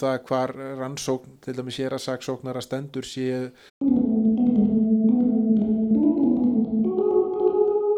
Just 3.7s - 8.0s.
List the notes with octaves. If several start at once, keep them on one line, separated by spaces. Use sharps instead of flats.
C#4
B3
A3
B3
A3
G#3
A3
B3
A3
G#3
A3
D4
E4
C#4
B3
B3
A3
A3
F#4
G#4
F#4
G#4
F#4
G#4
G#4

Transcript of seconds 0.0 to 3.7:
það hvar rannsókn til dæmis ég er að saksóknara stendur sé